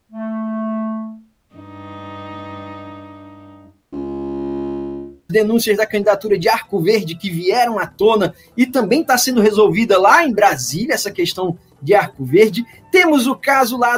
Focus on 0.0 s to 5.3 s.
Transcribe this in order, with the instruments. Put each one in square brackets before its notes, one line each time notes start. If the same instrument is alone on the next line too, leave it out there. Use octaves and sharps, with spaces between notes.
[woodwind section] A3
[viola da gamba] G2 D#4
[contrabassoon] C#2